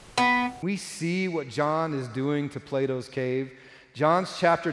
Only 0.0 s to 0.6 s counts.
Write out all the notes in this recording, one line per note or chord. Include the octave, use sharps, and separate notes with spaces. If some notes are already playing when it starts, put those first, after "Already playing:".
B3